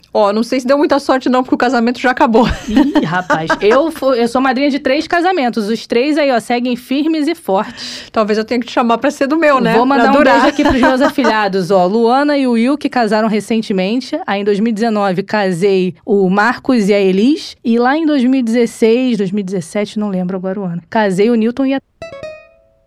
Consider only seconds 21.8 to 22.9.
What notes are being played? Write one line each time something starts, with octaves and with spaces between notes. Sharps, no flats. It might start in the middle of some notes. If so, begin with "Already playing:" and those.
E5
C#5
D#5